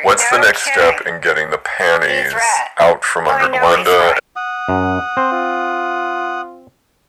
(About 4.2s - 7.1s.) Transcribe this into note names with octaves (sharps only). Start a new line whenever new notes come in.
F#5 D#6
F#2
C4 C5
F4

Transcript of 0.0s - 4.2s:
What's the next Okay. step in getting the panties right. out from I under Glenda right.